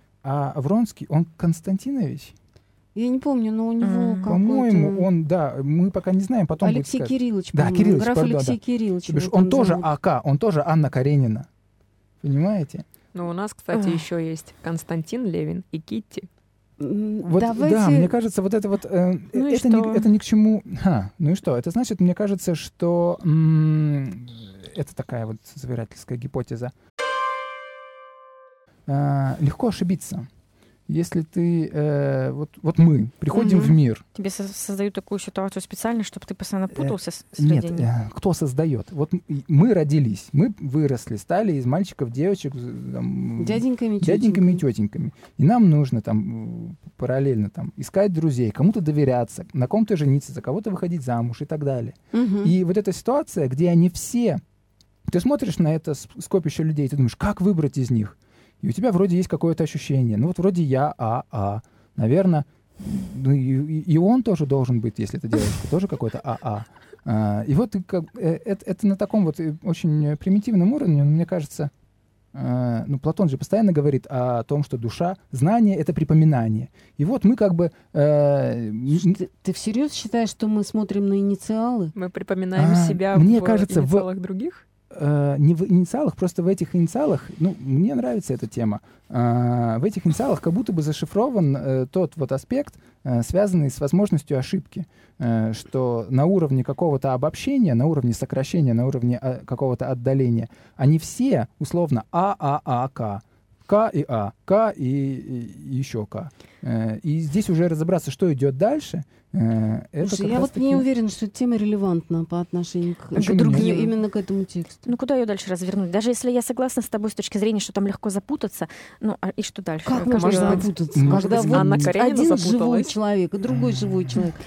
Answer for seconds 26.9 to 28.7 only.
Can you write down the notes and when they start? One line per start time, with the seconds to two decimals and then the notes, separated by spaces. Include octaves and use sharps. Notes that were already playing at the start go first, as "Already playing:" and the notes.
26.99 C5 D5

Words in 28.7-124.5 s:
Э, легко ошибиться. Если ты, э, вот, вот мы приходим Мгм. в мир, Тебе со- создают такую ситуацию специально, чтобы ты постоянно Э, путался с, с нет, людьми. э, кто создает? Вот мы родились, мы выросли, стали из мальчиков, девочек, там, Дяденьками, дяденьками и тетеньками. И нам нужно там э, параллельно там искать друзей, кому-то доверяться, на ком-то жениться, за кого-то выходить замуж и так далее. Мгм. И вот эта ситуация, где они все, ты смотришь на это скопище людей, ты думаешь, как выбрать из них? И у тебя вроде есть какое-то ощущение. Ну вот вроде я, а, а. Наверное, ну и, и- он тоже должен быть, если это девочка, тоже какой-то АА. А, и вот как, э, это, это на таком вот э, очень примитивном уровне, но мне кажется, э, ну Платон же постоянно говорит о том, что душа, знание— это припоминание. И вот мы как бы... э, Ты, ты всерьез считаешь, что мы смотрим на инициалы? Мы припоминаем А, себя мне в кажется, в- инициалах других. Э, не в инициалах, просто в этих инициалах, ну, мне нравится эта тема, А, в этих инициалах как будто бы зашифрован э, тот вот аспект, э, связанный с возможностью ошибки, э, что на уровне какого-то обобщения, на уровне сокращения, на уровне э, какого-то отдаления, они все условно А, А, А, К. И А, К и- и еще К. Э, И здесь уже разобраться, что идет дальше, э, это Слушай, как я вот раз-таки- не уверена, что эта тема релевантна по отношению к, Почему к другим, нет? именно к этому тексту. Ну, куда ее дальше развернуть? Даже если я согласна с тобой с точки зрения, что там легко запутаться, ну, а и что дальше? Как можно может быть, запутаться? может когда быть, вот Анна Каренина один живой человек и другой живой человек.